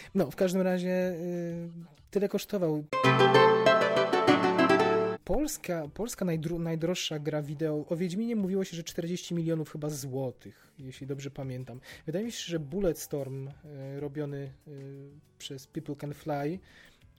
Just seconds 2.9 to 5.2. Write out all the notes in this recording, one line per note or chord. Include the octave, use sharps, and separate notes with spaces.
C5
C3 F#3 A3 G4 B4
G4 B4
A4 C5
C5 E5
B4 D5
G4 B4
F#4 A4
A2 F#3 A3 D4 F#4
D4 F#4
C4 E4
E4 G4
F#4 A4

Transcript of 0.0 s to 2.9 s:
No, w każdym razie tyle kosztował.